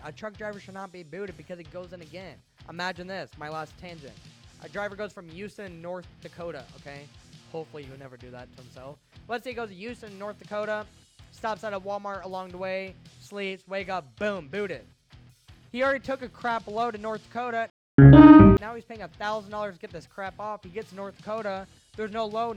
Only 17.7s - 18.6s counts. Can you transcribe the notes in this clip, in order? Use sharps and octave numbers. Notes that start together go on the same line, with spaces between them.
C2 C#3
D4 D#4
A1 G#2 G3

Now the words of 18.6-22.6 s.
Now he's paying a thousand dollars to get this crap off. He gets North Dakota. There's no load.